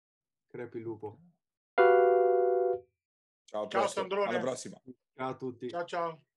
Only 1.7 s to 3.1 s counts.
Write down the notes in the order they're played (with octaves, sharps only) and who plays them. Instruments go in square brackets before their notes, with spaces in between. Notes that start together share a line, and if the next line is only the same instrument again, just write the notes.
[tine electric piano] F#4 G4 B4 F5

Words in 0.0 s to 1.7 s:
Crepi il lupo.